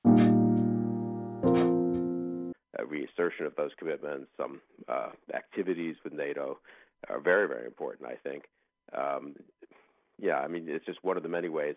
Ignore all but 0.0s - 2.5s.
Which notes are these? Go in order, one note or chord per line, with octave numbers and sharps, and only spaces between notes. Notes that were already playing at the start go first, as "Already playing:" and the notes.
A#2 G3 A#3 D#4
F3 C4 F4 A#4